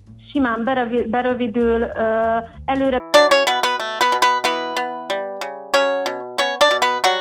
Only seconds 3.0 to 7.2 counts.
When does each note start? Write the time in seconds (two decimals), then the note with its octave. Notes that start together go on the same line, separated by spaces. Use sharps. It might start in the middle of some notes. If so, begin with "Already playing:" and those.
Already playing: E3
3.14 F#3 D4 D5
3.31 C#4 C#5
3.47 B2 B3 B4
3.63 B3 B4
3.80 A3
4.01 B3 B4
4.12 B2
4.22 B3 B4
4.44 E3 B3 B4
4.77 B3
5.10 G3
5.41 C#3
5.74 F#3 C#4 C#5
6.06 B2
6.38 B3 C#4 C#5
6.61 D4 D5
6.71 B2
6.82 B3 B4
7.04 F#3 G3 F#4